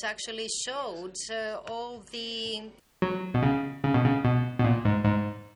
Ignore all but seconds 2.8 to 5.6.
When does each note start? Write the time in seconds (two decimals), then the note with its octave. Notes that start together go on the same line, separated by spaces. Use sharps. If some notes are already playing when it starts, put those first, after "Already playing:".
3.02 F#3
3.34 B2
3.43 C#3
3.84 C#3
3.94 B2
4.05 C#3
4.25 B2
4.59 B2
4.64 A#2
4.85 G#2
5.05 G#2